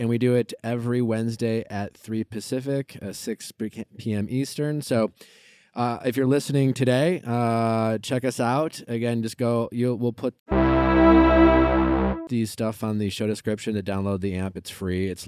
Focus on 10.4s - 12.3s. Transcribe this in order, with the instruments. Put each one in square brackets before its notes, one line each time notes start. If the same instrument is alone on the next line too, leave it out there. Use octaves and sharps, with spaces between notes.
[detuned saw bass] C2 [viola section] E4